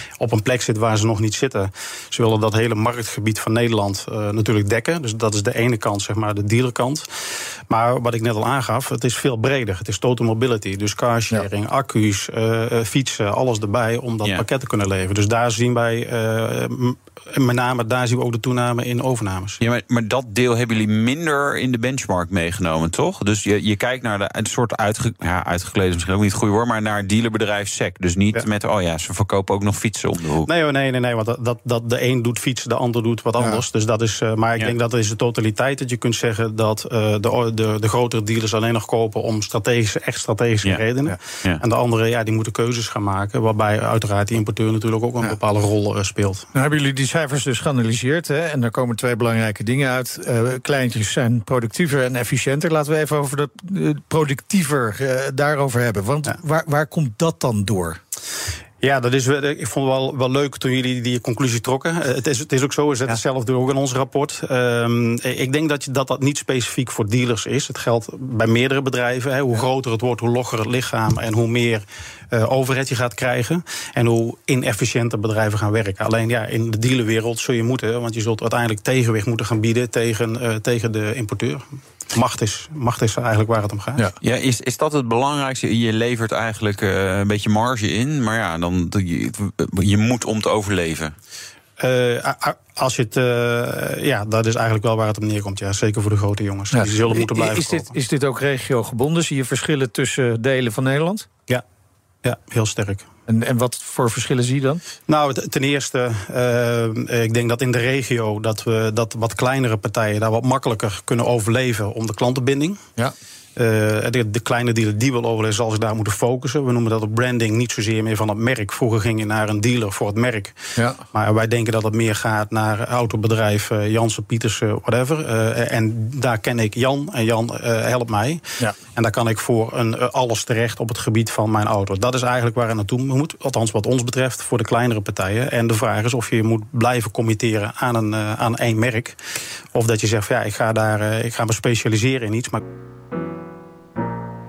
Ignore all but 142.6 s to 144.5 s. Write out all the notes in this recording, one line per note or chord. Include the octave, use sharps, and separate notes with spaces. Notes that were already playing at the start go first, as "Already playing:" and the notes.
Already playing: B1 B2 A#3 C#4
F#2 E3 B3
A#1 A#2 A#3